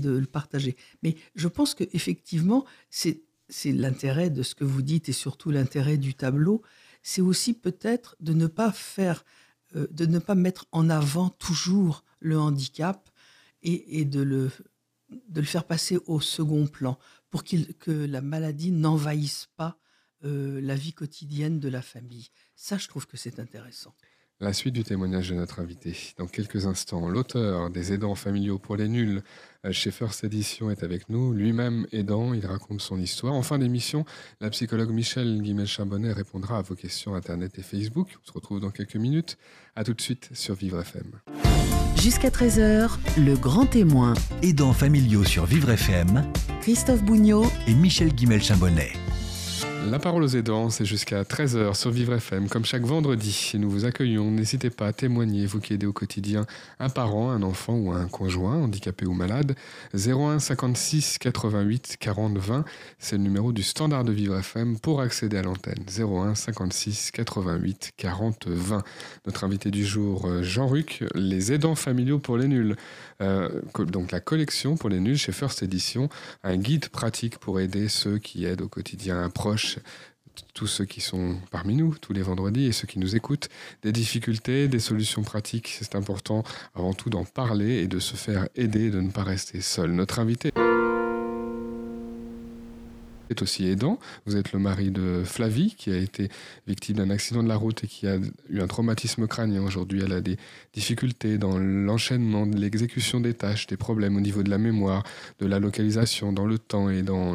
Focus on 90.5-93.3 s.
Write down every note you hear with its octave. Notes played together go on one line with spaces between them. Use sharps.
A#3 F4 B4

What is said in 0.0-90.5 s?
de le partager. Mais je pense que effectivement, c'est l'intérêt de ce que vous dites et surtout l'intérêt du tableau. C'est aussi peut-être de ne pas faire, euh, de ne pas mettre en avant toujours le handicap et, et de le de le faire passer au second plan pour qu que la maladie n'envahisse pas euh, la vie quotidienne de la famille. Ça, je trouve que c'est intéressant. La suite du témoignage de notre invité. Dans quelques instants, l'auteur des aidants familiaux pour les nuls chez First Edition est avec nous. Lui-même aidant, il raconte son histoire. En fin d'émission, la psychologue Michel Guimel-Charbonnet répondra à vos questions Internet et Facebook. On se retrouve dans quelques minutes. À tout de suite sur Vivre FM. Jusqu'à 13h, le grand témoin. Aidants familiaux sur Vivre FM. Christophe Bougnot et Michel Guimel-Chambonnet. La parole aux aidants, c'est jusqu'à 13h sur Vivre FM, comme chaque vendredi. Nous vous accueillons. N'hésitez pas à témoigner, vous qui aidez au quotidien un parent, un enfant ou un conjoint, handicapé ou malade. 01 56 88 40 20, c'est le numéro du standard de Vivre FM pour accéder à l'antenne. 01 56 88 40 20. Notre invité du jour, euh, Jean Ruc, les aidants familiaux pour les nuls. Euh, donc la collection pour les nuls chez First Edition, un guide pratique pour aider ceux qui aident au quotidien un proche tous ceux qui sont parmi nous tous les vendredis et ceux qui nous écoutent, des difficultés, des solutions pratiques. C'est important avant tout d'en parler et de se faire aider, de ne pas rester seul. Notre invité